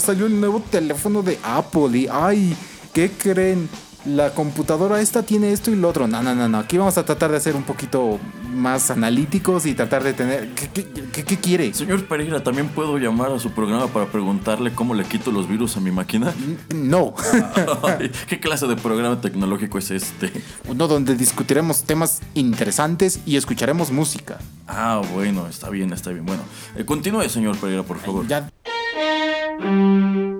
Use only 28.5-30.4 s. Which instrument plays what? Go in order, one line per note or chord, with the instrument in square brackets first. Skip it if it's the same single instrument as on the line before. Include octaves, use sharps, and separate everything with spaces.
[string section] A#4
D#4
G3